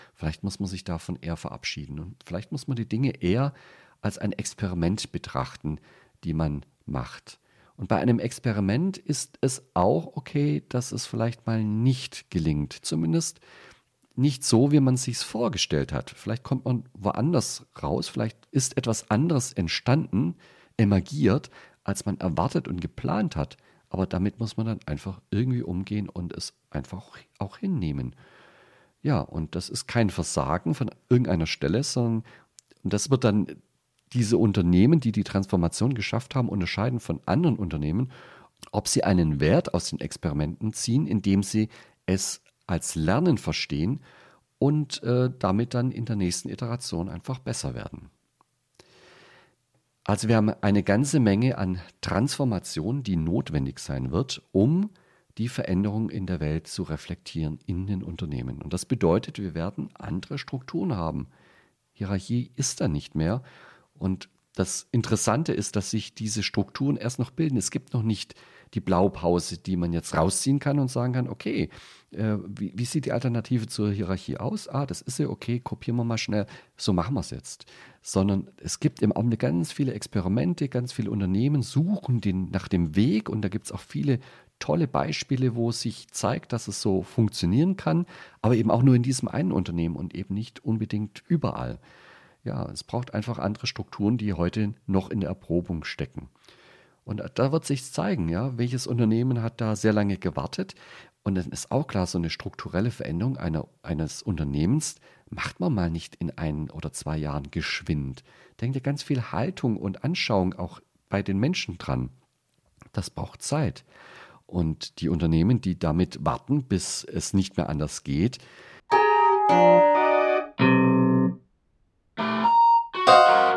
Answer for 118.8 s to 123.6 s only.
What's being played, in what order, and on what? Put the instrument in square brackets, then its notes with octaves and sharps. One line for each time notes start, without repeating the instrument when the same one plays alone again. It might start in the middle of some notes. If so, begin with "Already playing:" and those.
[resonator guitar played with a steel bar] G4 [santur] G#4 [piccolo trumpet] A#5
[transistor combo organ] F3 [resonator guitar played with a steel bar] D4 [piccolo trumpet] A#5
[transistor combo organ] F#4 D5 D#5
[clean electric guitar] B1 C3
[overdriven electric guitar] A3 G4
A#5
F#4
[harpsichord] C5 D#5 F5 [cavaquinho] F#5
[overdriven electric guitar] F#4 A#4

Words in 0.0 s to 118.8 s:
Vielleicht muss man sich davon eher verabschieden und vielleicht muss man die Dinge eher als ein Experiment betrachten, die man macht. Und bei einem Experiment ist es auch okay, dass es vielleicht mal nicht gelingt. Zumindest nicht so, wie man es sich vorgestellt hat. Vielleicht kommt man woanders raus, vielleicht ist etwas anderes entstanden, emergiert, als man erwartet und geplant hat. Aber damit muss man dann einfach irgendwie umgehen und es einfach auch hinnehmen. Ja, und das ist kein Versagen von irgendeiner Stelle, sondern und das wird dann diese Unternehmen, die die Transformation geschafft haben, unterscheiden von anderen Unternehmen, ob sie einen Wert aus den Experimenten ziehen, indem sie es als Lernen verstehen und äh, damit dann in der nächsten Iteration einfach besser werden. Also wir haben eine ganze Menge an Transformation, die notwendig sein wird, um die Veränderung in der Welt zu reflektieren in den Unternehmen. Und das bedeutet, wir werden andere Strukturen haben. Hierarchie ist da nicht mehr. Und das Interessante ist, dass sich diese Strukturen erst noch bilden. Es gibt noch nicht die Blaupause, die man jetzt rausziehen kann und sagen kann, okay, äh, wie, wie, sieht die Alternative zur Hierarchie aus? Ah, das ist ja okay, kopieren wir mal schnell, so machen wir es jetzt. Sondern es gibt im Augenblick ganz viele Experimente, ganz viele Unternehmen suchen den, nach dem Weg und da gibt es auch viele tolle Beispiele, wo sich zeigt, dass es so funktionieren kann, aber eben auch nur in diesem einen Unternehmen und eben nicht unbedingt überall. Ja, es braucht einfach andere Strukturen, die heute noch in der Erprobung stecken. Und da wird sich zeigen, ja, welches Unternehmen hat da sehr lange gewartet. Und dann ist auch klar, so eine strukturelle Veränderung einer, eines Unternehmens macht man mal nicht in ein oder zwei Jahren geschwind. Denkt ja ganz viel Haltung und Anschauung auch bei den Menschen dran. Das braucht Zeit. Und die Unternehmen, die damit warten, bis es nicht mehr anders geht,